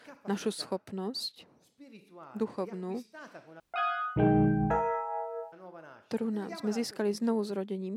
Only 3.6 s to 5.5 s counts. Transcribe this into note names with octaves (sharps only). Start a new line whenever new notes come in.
F5 F#5 D#6 F#6 G#6
B1 D#3 G#3 G5
A#4 E5 G#5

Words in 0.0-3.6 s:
našu schopnosť duchovnú,